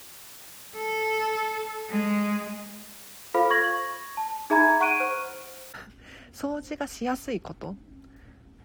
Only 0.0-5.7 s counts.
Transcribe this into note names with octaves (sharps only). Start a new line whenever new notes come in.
A4
G#3
F4 A4 C5 F5 B5
C#6 G#6 A#6 F#7
A5
D#4 G#4 E5 A#5 B5 G#6
F#5 C#6 F#6 D7 D#7
C5